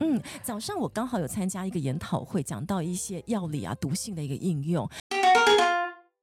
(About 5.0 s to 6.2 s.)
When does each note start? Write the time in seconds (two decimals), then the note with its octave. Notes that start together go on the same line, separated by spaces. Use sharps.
5.11 G4
5.23 F#4
5.35 A#4
5.47 G#4
5.58 F4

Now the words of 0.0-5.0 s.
嗯，早上我刚好有参加一个研讨会，讲到一些药理啊、毒性的一个应用。